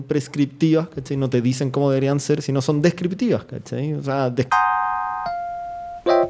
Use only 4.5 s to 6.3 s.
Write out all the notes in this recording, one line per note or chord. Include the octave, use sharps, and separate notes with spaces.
F#5 G#5 A#5 C6 D#6 G6
F5
F4 C5 C#5 D#5 E5 G5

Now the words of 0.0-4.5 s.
prescriptivas, ¿cachai? No te dicen cómo deberían ser, sino son descriptivas, ¿cachai? O sea, des-